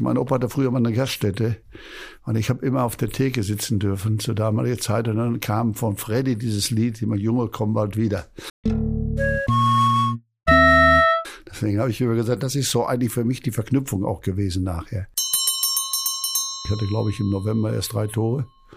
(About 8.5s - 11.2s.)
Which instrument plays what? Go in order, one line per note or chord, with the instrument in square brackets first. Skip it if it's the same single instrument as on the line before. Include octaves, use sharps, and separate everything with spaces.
[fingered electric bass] D1 E2 A3
[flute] C#5
[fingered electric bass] A#2 [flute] C#6
[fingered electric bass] D#2 C4 [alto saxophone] E5 [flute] A#6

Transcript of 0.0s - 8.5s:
Mein Opa hatte früher mal eine Gaststätte und ich habe immer auf der Theke sitzen dürfen zur damaligen Zeit und dann kam von Freddy dieses Lied, immer Junge, komm bald wieder.